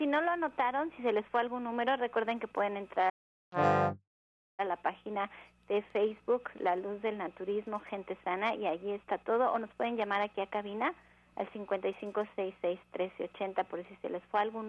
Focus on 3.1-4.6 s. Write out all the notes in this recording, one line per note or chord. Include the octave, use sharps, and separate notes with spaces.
G2 D3 F3